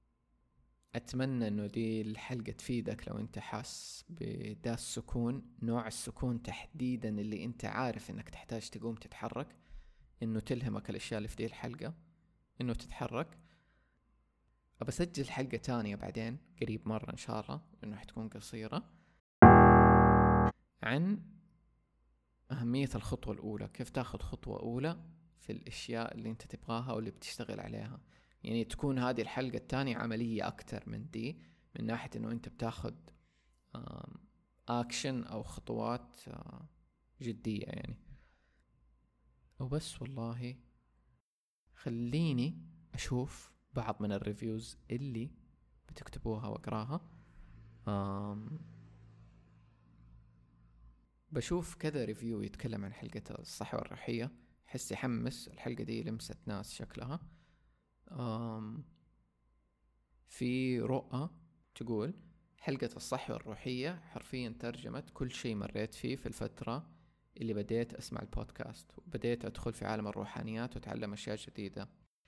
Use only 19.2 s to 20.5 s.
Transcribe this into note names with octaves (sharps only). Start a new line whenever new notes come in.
D#1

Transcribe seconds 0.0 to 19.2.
أتمنى إنه دي الحلقة تفيدك لو أنت حاس بدا السكون نوع السكون تحديدا اللي أنت عارف إنك تحتاج تقوم تتحرك إنه تلهمك الأشياء اللي في دي الحلقة إنه تتحرك. أبى أسجل حلقة تانية بعدين قريب مرة إن شاء الله لأنه حتكون قصيرة